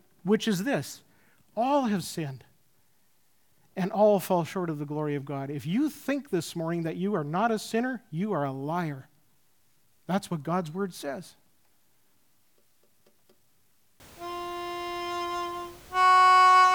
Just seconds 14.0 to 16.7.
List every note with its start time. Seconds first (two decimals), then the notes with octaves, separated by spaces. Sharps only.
14.19 F4
15.91 F#4